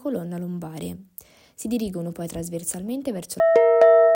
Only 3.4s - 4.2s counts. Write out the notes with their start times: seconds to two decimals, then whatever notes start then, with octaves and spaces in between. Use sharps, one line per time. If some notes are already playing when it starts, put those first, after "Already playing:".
Already playing: E5
3.56 A#4
3.81 E5